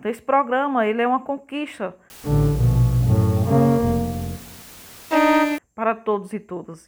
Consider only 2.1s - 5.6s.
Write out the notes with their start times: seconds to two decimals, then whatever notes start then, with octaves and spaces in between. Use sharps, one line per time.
2.25 A1 D3
2.55 A#1 B2
3.05 F#2 A2
3.46 C#3 A#3
3.83 F1
5.12 D4 D#4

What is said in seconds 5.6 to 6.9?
para todos e todas.